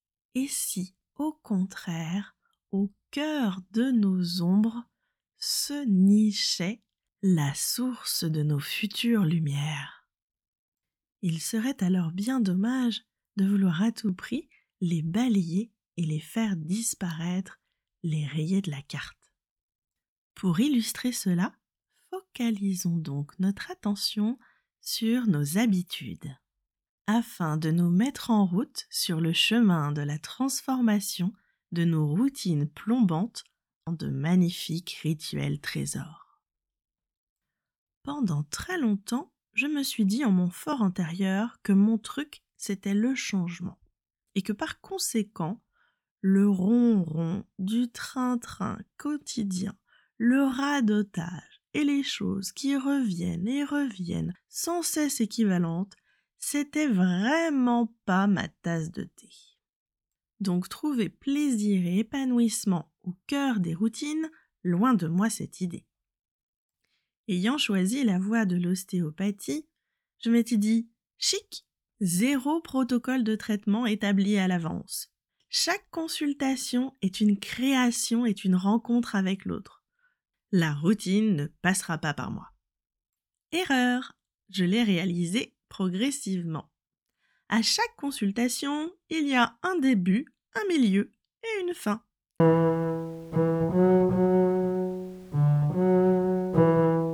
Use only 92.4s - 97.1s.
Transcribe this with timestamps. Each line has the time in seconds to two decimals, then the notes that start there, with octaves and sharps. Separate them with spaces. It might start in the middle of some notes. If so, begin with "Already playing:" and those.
Already playing: E3
93.33 E3
93.73 F#3
94.13 F#3
95.34 D3
95.74 F#3
96.54 E3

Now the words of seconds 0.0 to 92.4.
Et si, au contraire, au cœur de nos ombres se nichait la source de nos futures lumières. Il serait alors bien dommage de vouloir à tout prix les balayer et les faire disparaître, les rayer de la carte. Pour illustrer cela, focalisons donc notre attention sur nos habitudes afin de nous mettre en route sur le chemin de la transformation de nos routines plombantes en de magnifiques rituels trésors. Pendant très longtemps, je me suis dit en mon fort intérieur que mon truc, c'était le changement, et que par conséquent, le ronron du train-train quotidien, le radotage et les choses qui reviennent et reviennent sans cesse équivalentes c'était vraiment pas ma tasse de thé. Donc trouver plaisir et épanouissement au cœur des routines, loin de moi cette idée. Ayant choisi la voie de l'ostéopathie, je m'étais dit chic, zéro protocole de traitement établi à l'avance. Chaque consultation est une création, est une rencontre avec l'autre. La routine ne passera pas par moi. Erreur, je l'ai réalisée progressivement. À chaque consultation, il y a un début, un milieu et une fin.